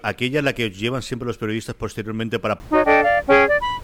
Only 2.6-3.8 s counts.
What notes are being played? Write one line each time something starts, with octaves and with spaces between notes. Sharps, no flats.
D#4 F#4 C#5 D#5
D4 A4 D#5 G5
D5 F5
C#4 G#4 G5
D5
B5